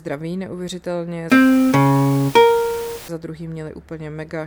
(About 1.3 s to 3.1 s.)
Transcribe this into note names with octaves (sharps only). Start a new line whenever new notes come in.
C4
C#3
A#4